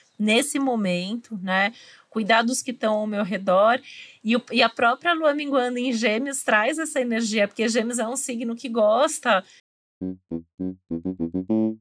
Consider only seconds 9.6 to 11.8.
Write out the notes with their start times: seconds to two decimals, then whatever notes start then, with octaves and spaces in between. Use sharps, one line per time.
10.01 F#2
10.31 E2
10.60 F#2
10.91 E2
11.05 F#2
11.20 E2
11.34 F#2
11.49 A2